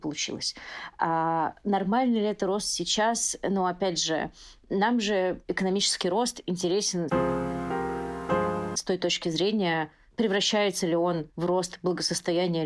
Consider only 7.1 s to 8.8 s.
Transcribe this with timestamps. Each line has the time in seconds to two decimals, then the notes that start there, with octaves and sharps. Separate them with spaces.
7.11 C#2 C3 F3 G#4 C5
7.70 G4 A#4
8.29 G2 F3 G#3 G#4 C5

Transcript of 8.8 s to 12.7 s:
с той точки зрения, превращается ли он в рост благосостояния